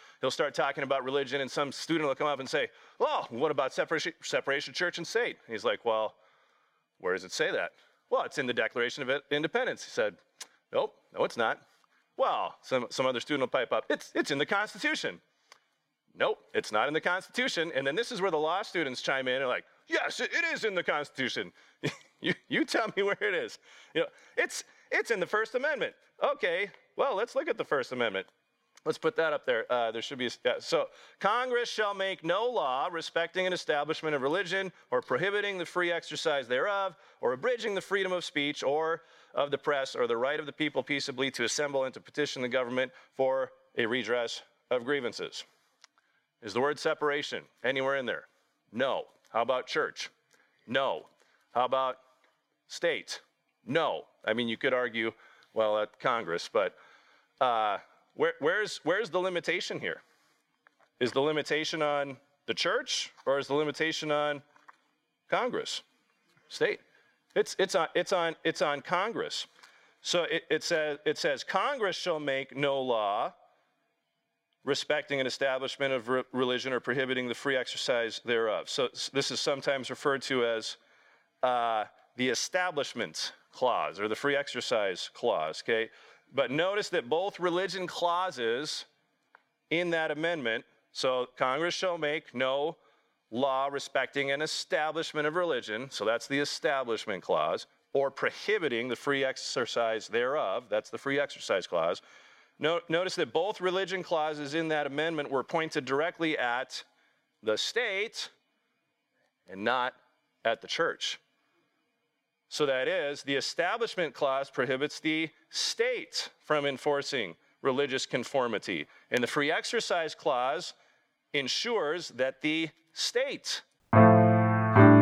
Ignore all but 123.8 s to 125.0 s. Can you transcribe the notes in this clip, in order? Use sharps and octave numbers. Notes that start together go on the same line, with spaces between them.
A2 F3 A3
A2 G3 D4